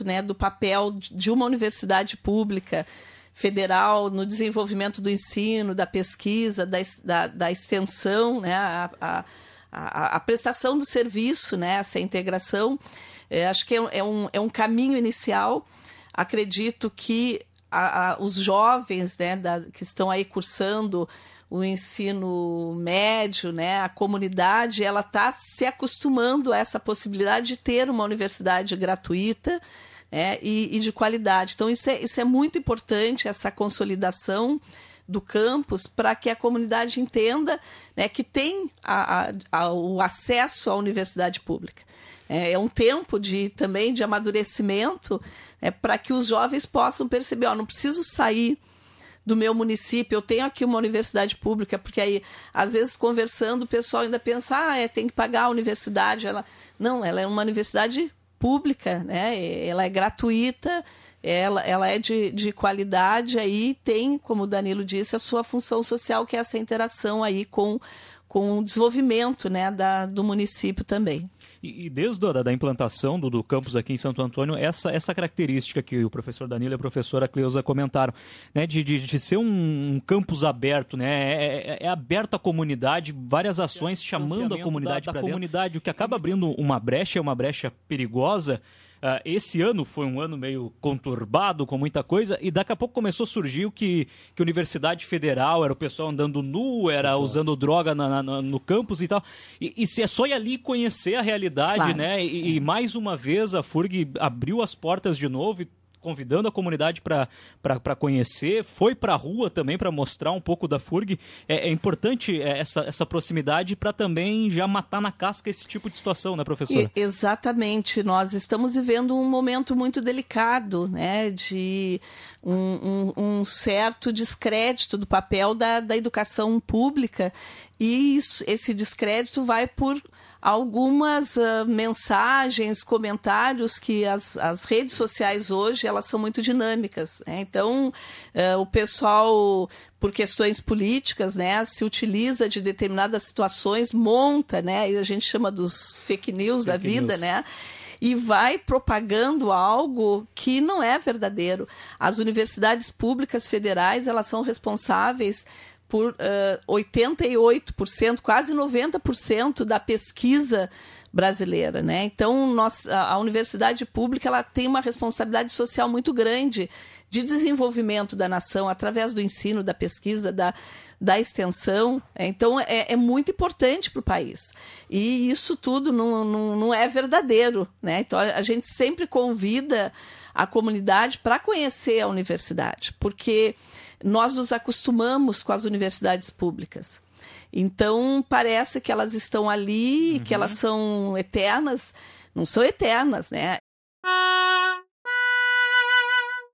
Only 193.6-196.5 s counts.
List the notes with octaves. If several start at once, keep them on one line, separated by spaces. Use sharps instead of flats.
F#4
B4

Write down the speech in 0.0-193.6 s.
né, do papel de uma universidade pública federal no desenvolvimento do ensino, da pesquisa, da, da, da extensão, né, a, a, a, a, prestação do serviço, né, essa integração. É, acho que é, é, um, é um caminho inicial. Acredito que a, a, os jovens né, da, que estão aí cursando o ensino médio, né, a comunidade, ela está se acostumando a essa possibilidade de ter uma universidade gratuita né, e, e, de qualidade. Então, isso é, isso é muito importante, essa consolidação do campus, para que a comunidade entenda né, que tem a, a, o acesso à universidade pública. É, é um tempo de também de amadurecimento é, para que os jovens possam perceber, ó, não preciso sair do meu município, eu tenho aqui uma universidade pública, porque aí, às vezes, conversando, o pessoal ainda pensa, ah, é, tem que pagar a universidade. Ela, não, ela é uma universidade pública, né? ela é gratuita, ela, ela é de, de qualidade, aí tem, como o Danilo disse, a sua função social, que é essa interação aí com, com o desenvolvimento né, da, do município também. E, e desde a da implantação do, do campus aqui em Santo Antônio, essa, essa característica que o professor Danilo e a professora Cleusa comentaram, né, de, de, de ser um, um, campus aberto, né, é, é, é aberto à comunidade, várias ações chamando a comunidade para comunidade, o que acaba abrindo uma brecha, uma brecha perigosa, Uh, esse ano foi um ano meio conturbado, com muita coisa, e daqui a pouco começou a surgir o que, que Universidade Federal era o pessoal andando nu, era Isso. usando droga na, na, no campus e tal. E, e se é só ir ali conhecer a realidade, claro. né? E, e, mais uma vez a FURG abriu as portas de novo e convidando a comunidade para conhecer, foi para a rua também para mostrar um pouco da FURG. É, é importante é, essa, essa proximidade para também já matar na casca esse tipo de situação, né, professora? Exatamente. Nós estamos vivendo um momento muito delicado, né, de um, um, um certo descrédito do papel da, da educação pública e isso, esse descrédito vai por algumas uh, mensagens, comentários que as, as redes sociais hoje elas são muito dinâmicas. Né? Então, uh, o pessoal, por questões políticas, né, se utiliza de determinadas situações, monta, né, e a gente chama dos fake news fake da vida, news. né? e vai propagando algo que não é verdadeiro. As universidades públicas federais elas são responsáveis por uh, 88%, quase 90% da pesquisa brasileira, né? Então, nós, a, a universidade pública ela tem uma responsabilidade social muito grande de desenvolvimento da nação através do ensino, da pesquisa, da, da extensão. Então, é, é muito importante para o país. E isso tudo não, não, não é verdadeiro. Né? Então, a gente sempre convida a comunidade para conhecer a universidade, porque nós nos acostumamos com as universidades públicas. Então, parece que elas estão ali, uhum. que elas são eternas. Não são eternas, né?